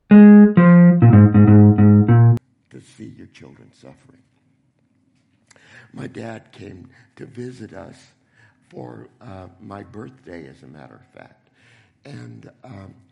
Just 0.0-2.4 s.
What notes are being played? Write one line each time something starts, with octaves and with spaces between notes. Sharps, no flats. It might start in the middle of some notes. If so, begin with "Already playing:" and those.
G#3
F3
A#2
G#2
G#2
G#2
G#2
A#2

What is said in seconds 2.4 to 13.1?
to see your children suffering. My dad came to visit us for uh, my birthday, as a matter of fact. And um,